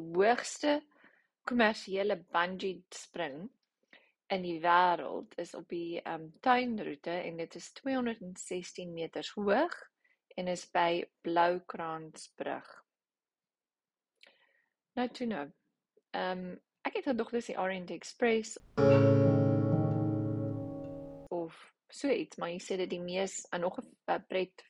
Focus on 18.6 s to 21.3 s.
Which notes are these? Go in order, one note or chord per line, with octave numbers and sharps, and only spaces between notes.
A2 C#3 C#4
D#3
D#3